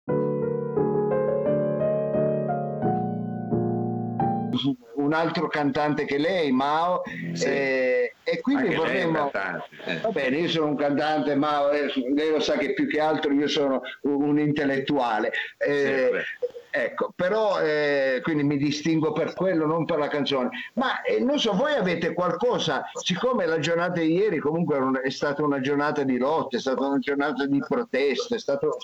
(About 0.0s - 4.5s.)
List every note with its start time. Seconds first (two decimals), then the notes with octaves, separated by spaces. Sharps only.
0.07 D3 F#3 A3 B4
0.42 A#4
0.76 D3 F#3 A3 G#4
0.94 G#4
1.11 C5
1.28 C#5
1.46 D3 F#3 A3 D5
1.80 D#5
2.13 D3 F#3 A3 D#5
2.48 F5
2.82 A#2 F3 G#3 F#5
3.51 A#2 F3 G#3
4.19 A#2 F3 G#3 G5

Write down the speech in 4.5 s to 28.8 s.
un altro cantante che lei Mao Sì. eh, e quindi Anche vorremmo eh. Va bene, io sono un cantante, ma eh, lei lo sa che più che altro io sono un, intellettuale. Eh, Sempre. Ecco, però eh, quindi mi distingo per quello, non per la canzone. Ma eh, non so, voi avete qualcosa, siccome la giornata di ieri comunque è stata una giornata di lotte, è stata una giornata di proteste, è stata